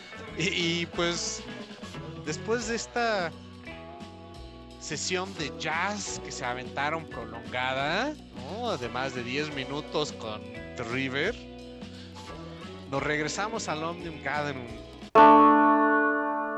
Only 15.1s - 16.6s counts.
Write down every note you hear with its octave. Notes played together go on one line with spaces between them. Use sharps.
A3 D4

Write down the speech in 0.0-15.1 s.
y pues después de esta sesión de jazz que se aventaron prolongada, ¿no? de más de 10 minutos con The River. Nos regresamos al Omnium Gathering